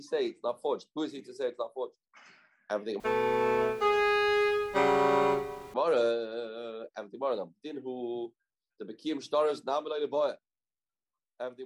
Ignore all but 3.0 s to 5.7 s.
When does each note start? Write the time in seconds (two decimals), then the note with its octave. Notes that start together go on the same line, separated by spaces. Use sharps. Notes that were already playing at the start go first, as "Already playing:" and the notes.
3.05 B2 A3
3.82 G#4
4.75 C#3 F#3 G3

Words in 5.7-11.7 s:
more, uh, everything more. Din who the Bekim Shtaras Namalay boy. Everything